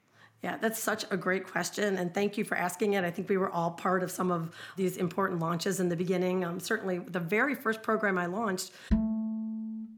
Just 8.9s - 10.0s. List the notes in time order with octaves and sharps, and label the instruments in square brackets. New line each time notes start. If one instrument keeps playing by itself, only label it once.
[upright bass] A3